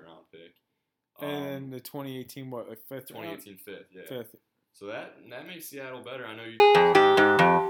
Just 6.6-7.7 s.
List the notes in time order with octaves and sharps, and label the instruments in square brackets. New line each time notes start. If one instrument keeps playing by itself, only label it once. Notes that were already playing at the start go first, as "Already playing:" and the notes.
Already playing: [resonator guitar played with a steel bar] G#4
F2
G#2 G4
G#2
F2